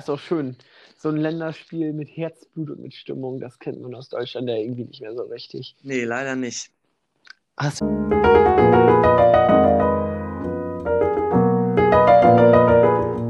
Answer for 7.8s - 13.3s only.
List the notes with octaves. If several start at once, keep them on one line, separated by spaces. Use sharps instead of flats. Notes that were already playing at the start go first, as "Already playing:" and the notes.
Already playing: D2 D3 G#3 A#4
G#4
F#4 A#4
G#4
F#4
A#2 F3 B3 G#4
F#4 A#4
G#4 B4
B4 D#5
D5 F5
D#5 F#5
F2 D#3 G#3 D#5 F#5
D5 F5
B4 D#5
F#2 F3 B3
A#4 D5
G#4
G#4
B2 F#3 A#3 F#4
G#4
B4 D#5
D5 F5
A#2 F3 B3 D5 F5
A#4 D5
B4 D#5
A#4 D5
G#4 B4
G#4
A#2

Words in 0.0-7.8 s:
ist auch schön. So ein Länderspiel mit Herzblut und mit Stimmung, das kennt man aus Deutschland ja irgendwie nicht mehr so richtig. Nee, leider nicht. Hast